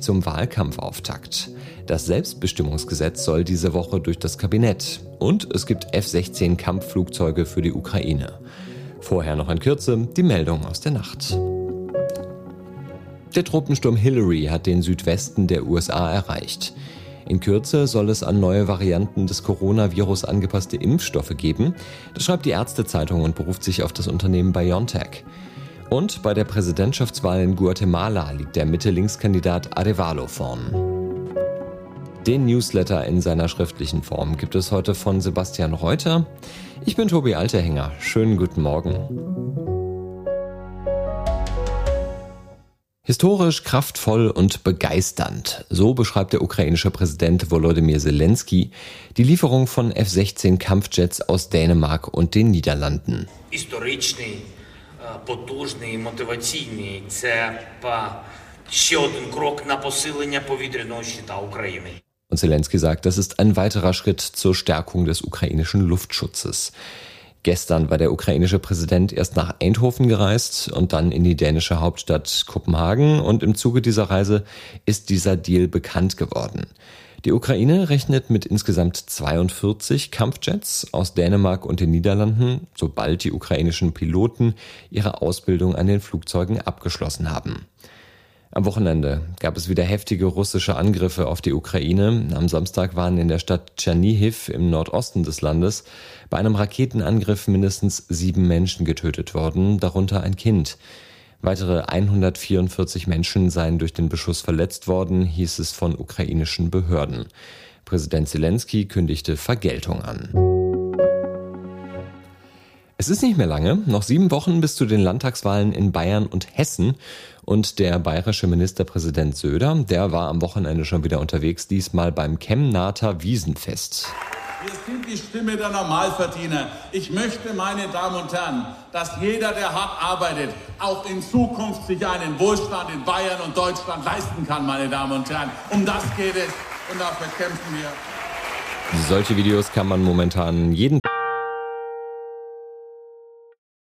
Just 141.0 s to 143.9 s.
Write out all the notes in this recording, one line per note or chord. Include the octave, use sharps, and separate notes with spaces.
A#4 G5 D6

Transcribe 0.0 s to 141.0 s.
zum Wahlkampfauftakt. Das Selbstbestimmungsgesetz soll diese Woche durch das Kabinett und es gibt F-16 Kampfflugzeuge für die Ukraine. Vorher noch in Kürze die Meldung aus der Nacht. Der Tropensturm Hillary hat den Südwesten der USA erreicht. In Kürze soll es an neue Varianten des Coronavirus angepasste Impfstoffe geben. Das schreibt die Ärztezeitung und beruft sich auf das Unternehmen BioNTech. Und bei der Präsidentschaftswahl in Guatemala liegt der Mitte-Links-Kandidat Arevalo vorn. Den Newsletter in seiner schriftlichen Form gibt es heute von Sebastian Reuter. Ich bin Tobi Alterhänger. Schönen guten Morgen. Historisch, kraftvoll und begeisternd. So beschreibt der ukrainische Präsident Volodymyr Zelensky die Lieferung von F-16 Kampfjets aus Dänemark und den Niederlanden. Історичний, потужний, мотиваційний. Це ще один крок на посилення повітряного щита України. Und Zelensky sagt, das ist ein weiterer Schritt zur Stärkung des ukrainischen Luftschutzes. Gestern war der ukrainische Präsident erst nach Eindhoven gereist und dann in die dänische Hauptstadt Kopenhagen und im Zuge dieser Reise ist dieser Deal bekannt geworden. Die Ukraine rechnet mit insgesamt 42 Kampfjets aus Dänemark und den Niederlanden, sobald die ukrainischen Piloten ihre Ausbildung an den Flugzeugen abgeschlossen haben. Am Wochenende gab es wieder heftige russische Angriffe auf die Ukraine. Am Samstag waren in der Stadt Tschernihiv im Nordosten des Landes bei einem Raketenangriff mindestens sieben Menschen getötet worden, darunter ein Kind. Weitere 144 Menschen seien durch den Beschuss verletzt worden, hieß es von ukrainischen Behörden. Präsident Zelensky kündigte Vergeltung an. Es ist nicht mehr lange, noch sieben Wochen bis zu den Landtagswahlen in Bayern und Hessen. Und der bayerische Ministerpräsident Söder, der war am Wochenende schon wieder unterwegs, diesmal beim Chemnater Wiesenfest. Wir sind die Stimme der Normalverdiener. Ich möchte, meine Damen und Herren, dass jeder, der hart arbeitet, auch in Zukunft sich einen Wohlstand in Bayern und Deutschland leisten kann, meine Damen und Herren. Um das geht es und dafür kämpfen wir. Solche Videos kann man momentan jeden